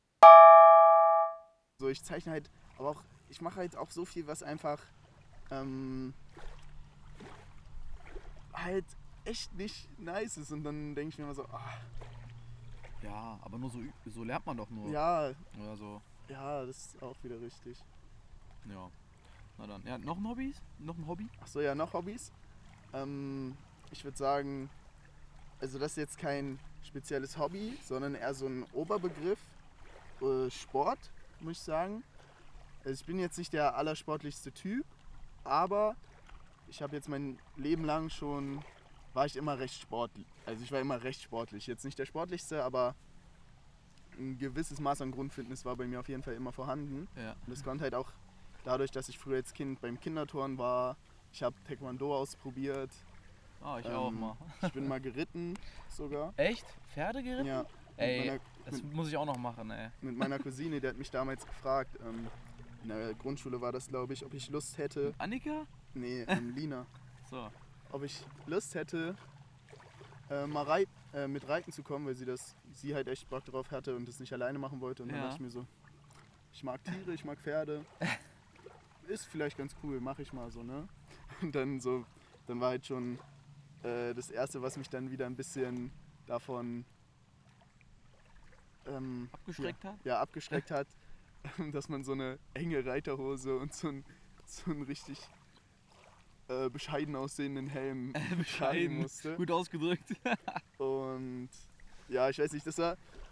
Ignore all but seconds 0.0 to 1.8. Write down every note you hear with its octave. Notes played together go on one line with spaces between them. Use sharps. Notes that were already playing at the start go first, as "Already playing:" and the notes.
E5 G#5 D6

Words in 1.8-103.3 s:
So, ich zeichne halt, aber auch, ich mache halt auch so viel, was einfach ähm, halt echt nicht nice ist. Und dann denke ich mir immer so, ah, Ja, aber nur so, so lernt man doch nur. ja, Oder so. ja, das ist auch wieder richtig. Ja. Na dann. Ja, noch ein Hobby? Noch ein Hobby? Achso, ja, noch Hobbys. Ähm, ich würde sagen, also das ist jetzt kein spezielles Hobby, sondern eher so ein Oberbegriff. Äh, Sport, muss ich sagen. Also ich bin jetzt nicht der allersportlichste Typ, aber ich habe jetzt mein Leben lang schon war ich immer recht sportlich. Also ich war immer recht sportlich. Jetzt nicht der sportlichste, aber ein gewisses Maß an Grundfitness war bei mir auf jeden Fall immer vorhanden. Ja. Und das kommt halt auch dadurch, dass ich früher als Kind beim Kinderturnen war. Ich habe Taekwondo ausprobiert. Ah, ich Ähm, auch mal. Ich bin mal geritten sogar. Echt? Pferde geritten? Ja. Ey, meiner, das mit, muss ich auch noch machen, ey. mit meiner Cousine, die hat mich damals gefragt. Ähm, in der Grundschule war das, glaube ich, ob ich Lust hätte. Annika? Nee, ähm, Lina. So. ob ich Lust hätte, äh, mal reit, äh, mit Reiten zu kommen, weil sie das, sie halt echt Bock drauf hatte und das nicht alleine machen wollte. Und dann Ja. dachte ich mir so, ich mag Tiere, ich mag Pferde. Ist vielleicht ganz cool, mache ich mal so, ne? Und dann so, dann war halt schon äh, das Erste, was mich dann wieder ein bisschen davon ähm, Abgeschreckt ja, hat? Ja, abgeschreckt hat, dass man so eine enge Reiterhose und so ein, so ein richtig äh, bescheiden aussehenden Helm tragen Bescheiden. musste. Gut ausgedrückt. Und ja, ich weiß nicht, das war,